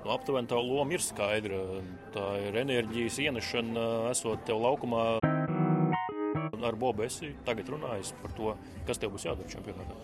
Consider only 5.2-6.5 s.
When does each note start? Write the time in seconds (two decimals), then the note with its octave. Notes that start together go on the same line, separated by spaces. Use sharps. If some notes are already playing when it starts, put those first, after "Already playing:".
5.23 D#3 C4 D#4 E4
5.48 D#3 E3 F#3 B3
5.92 F#5 A#5 C6
6.09 D#4 G#4
6.35 D#3 E4 C#5 D5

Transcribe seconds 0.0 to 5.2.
Nu, aptuveni tā loma ir skaidra. Tā ir enerģijas ienešana, esot tev laukumā